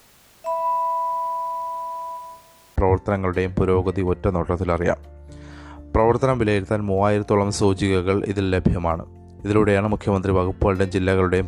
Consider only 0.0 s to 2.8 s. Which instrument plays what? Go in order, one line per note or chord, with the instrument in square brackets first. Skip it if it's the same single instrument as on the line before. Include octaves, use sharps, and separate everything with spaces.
[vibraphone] E5 B5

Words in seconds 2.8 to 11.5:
പ്രവർത്തനങ്ങളുടെയും പുരോഗതി ഒറ്റ നോട്ടത്തിലറിയാം പ്രവർത്തനം വിലയിരുത്താൻ മൂവായിരത്തോളം സൂചികകൾ ഇതിൽ ലഭ്യമാണ്. ഇതിലൂടെയാണ് മുഖ്യമന്ത്രി വകുപ്പുകളുടെയും ജില്ലകളുടെയും